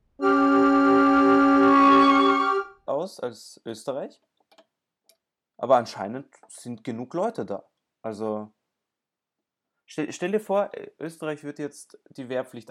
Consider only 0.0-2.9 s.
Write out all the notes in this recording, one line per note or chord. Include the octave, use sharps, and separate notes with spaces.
C#4 G4 F6
C#6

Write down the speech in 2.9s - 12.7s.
aus als Österreich. Aber anscheinend sind genug Leute da. Also stell, stell dir vor, Österreich wird jetzt die Wehrpflicht